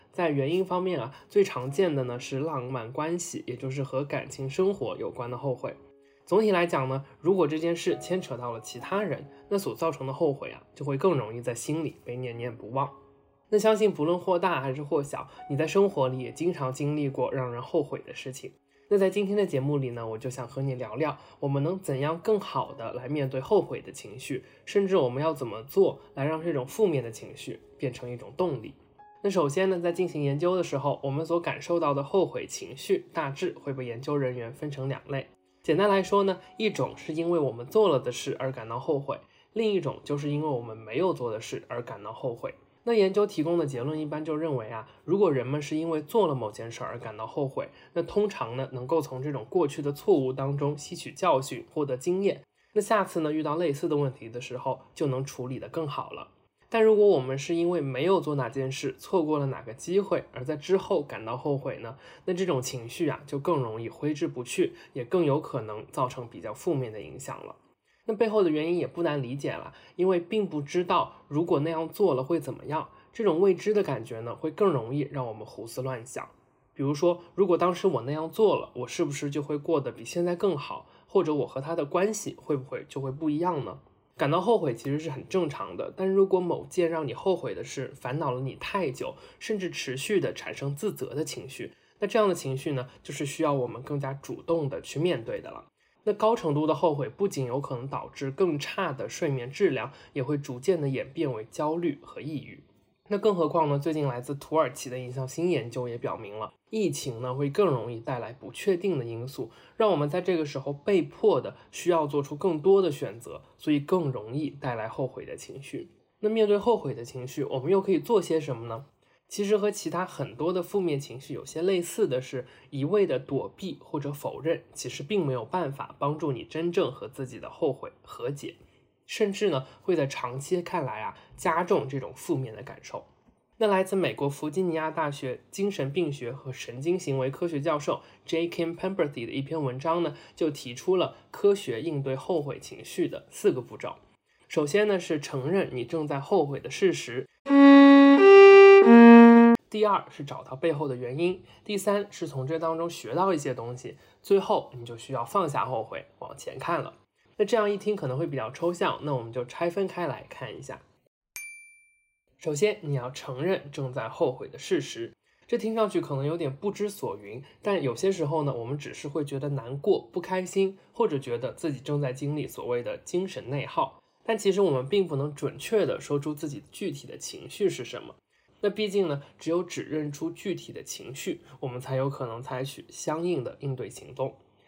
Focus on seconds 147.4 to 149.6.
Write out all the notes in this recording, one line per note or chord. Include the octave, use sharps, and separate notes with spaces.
C#4
G4
A#3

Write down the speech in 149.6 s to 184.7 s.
第二是找到背后的原因，第三是从这当中学到一些东西，最后你就需要放下后悔，往前看了。那这样一听可能会比较抽象，那我们就拆分开来看一下。首先，你要承认正在后悔的事实，这听上去可能有点不知所云，但有些时候呢，我们只是会觉得难过、不开心，或者觉得自己正在经历所谓的精神内耗，但其实我们并不能准确的说出自己具体的情绪是什么。那毕竟呢，只有指认出具体的情绪，我们才有可能采取相应的应对行动。